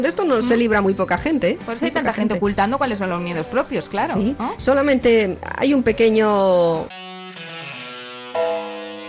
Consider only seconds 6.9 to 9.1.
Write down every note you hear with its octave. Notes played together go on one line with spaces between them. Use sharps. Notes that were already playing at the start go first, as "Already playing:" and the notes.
Already playing: F#3
E3
E3
C#3
B2
G#2 B4 E5 G#5 B5